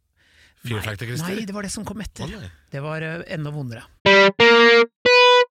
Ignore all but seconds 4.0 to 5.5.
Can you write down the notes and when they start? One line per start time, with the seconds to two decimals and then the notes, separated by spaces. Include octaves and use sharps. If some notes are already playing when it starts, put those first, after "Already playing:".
4.06 G3
4.40 A#3
5.06 B4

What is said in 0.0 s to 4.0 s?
Nei, Fyrfakta Christer? nei, det var det som kom etter. Å, det var enda vondere.